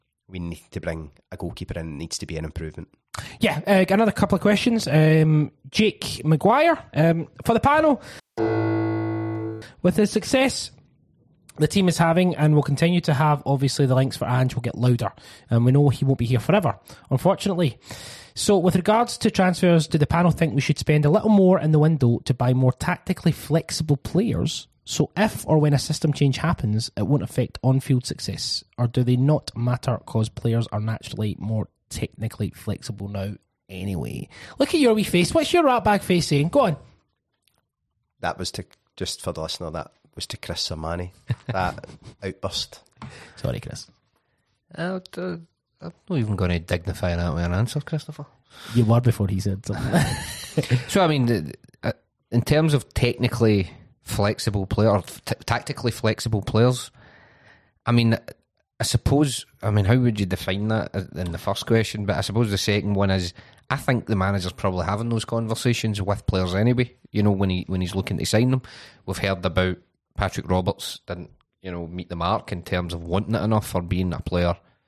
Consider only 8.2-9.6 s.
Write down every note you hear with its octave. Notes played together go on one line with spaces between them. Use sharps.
A1